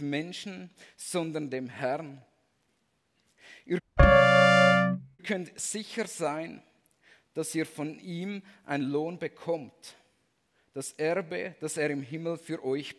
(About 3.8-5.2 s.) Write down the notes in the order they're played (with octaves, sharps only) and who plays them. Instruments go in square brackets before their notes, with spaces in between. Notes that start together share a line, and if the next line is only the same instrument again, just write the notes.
[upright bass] C3 F#3 [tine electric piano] C#5 [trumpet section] D5 F5